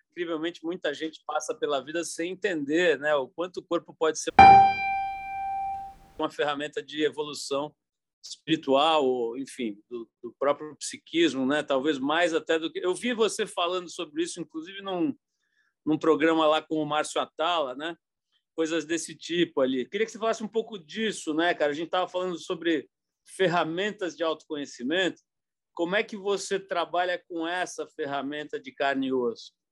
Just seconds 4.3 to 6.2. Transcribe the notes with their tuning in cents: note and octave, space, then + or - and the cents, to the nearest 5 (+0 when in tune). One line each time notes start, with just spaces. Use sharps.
G5 -5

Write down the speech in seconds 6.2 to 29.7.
uma ferramenta de evolução espiritual, ou, enfim, do, do, próprio psiquismo, né? Talvez mais até do que eu vi você falando sobre isso, inclusive num, num programa lá com o Márcio Atala, né? Coisas desse tipo ali. Queria que você falasse um pouco disso, né, cara? A gente estava falando sobre ferramentas de autoconhecimento. Como é que você trabalha com essa ferramenta de carne e osso?